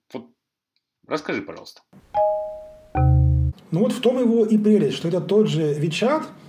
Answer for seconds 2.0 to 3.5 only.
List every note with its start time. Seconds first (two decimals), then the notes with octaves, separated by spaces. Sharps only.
2.14 D#5 G#5
2.95 D#2 C3